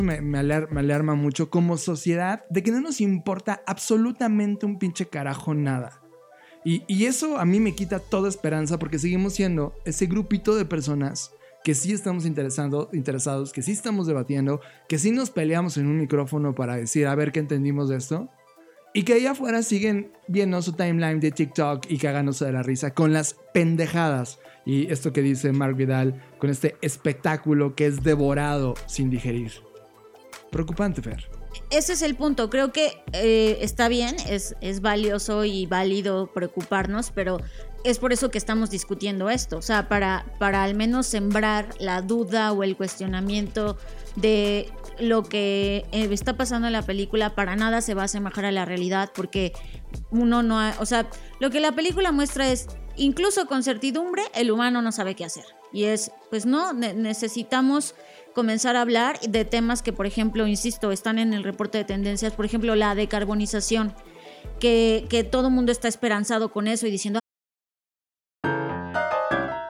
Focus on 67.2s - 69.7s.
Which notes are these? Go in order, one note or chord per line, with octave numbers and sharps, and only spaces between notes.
C#3 E3 A4 A#5 G6
F2
D5 D#5 F5 A#5 F#6
C5 D5 D#5 G#5 A5 D#6
C2 C#4 E4 D6 G6 G#6
E5 A#5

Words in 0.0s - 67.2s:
me, me, alarma, mucho como sociedad, de que no nos importa absolutamente un pinche carajo nada. Y, y, eso a mí me quita toda esperanza porque seguimos siendo ese grupito de personas que sí estamos interesando, interesados, que sí estamos debatiendo, que sí nos peleamos en un micrófono para decir a ver qué entendimos de esto. Y que allá afuera siguen viendo su timeline de TikTok y cagándose de la risa con las pendejadas. Y esto que dice Mark Vidal, con este espectáculo que es devorado sin digerir. Preocupante, Fer ese es el punto. Creo que eh, está bien, es, es valioso y válido preocuparnos, pero es por eso que estamos discutiendo esto. O sea, para, para al menos sembrar la duda o el cuestionamiento de lo que eh, está pasando en la película, para nada se va a asemejar a la realidad, porque uno no. o sea, lo que la película muestra es, incluso con certidumbre, el humano no sabe qué hacer. Y es, pues no, necesitamos comenzar a hablar de temas que, por ejemplo, insisto, están en el reporte de tendencias, por ejemplo, la decarbonización. Que, todo el mundo está esperanzado con eso y diciendo,